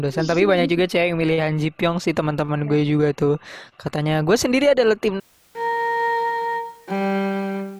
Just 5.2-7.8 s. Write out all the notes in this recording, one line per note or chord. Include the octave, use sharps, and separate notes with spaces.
A#4
G3